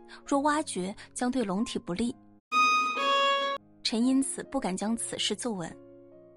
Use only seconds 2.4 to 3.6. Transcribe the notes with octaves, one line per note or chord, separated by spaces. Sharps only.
D#6
C#5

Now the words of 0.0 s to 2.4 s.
若挖掘，将对龙体不利。